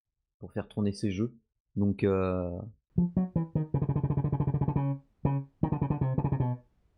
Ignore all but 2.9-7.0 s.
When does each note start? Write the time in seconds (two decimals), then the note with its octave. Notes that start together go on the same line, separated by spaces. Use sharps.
2.98 F3
3.17 F#3
3.36 E3
3.55 D#3
3.74 C#3
3.82 D3
3.89 C#3
3.96 D3
4.03 C#3
4.10 D3
4.17 C#3
4.24 D3
4.32 C#3
4.40 D3
4.47 C#3
4.54 D3
4.61 C#3
4.68 D3
4.76 C#3
5.25 C#3
5.63 D#3
5.72 D3
5.82 C#3
5.90 D3
6.01 C3
6.18 D3
6.24 C#3
6.32 C3
6.40 B2